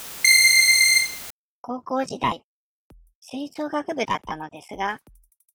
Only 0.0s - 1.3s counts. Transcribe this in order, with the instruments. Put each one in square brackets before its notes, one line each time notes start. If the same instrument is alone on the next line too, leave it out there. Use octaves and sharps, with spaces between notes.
[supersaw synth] C7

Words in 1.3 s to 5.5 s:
高校時代、吹奏楽部だったのですが、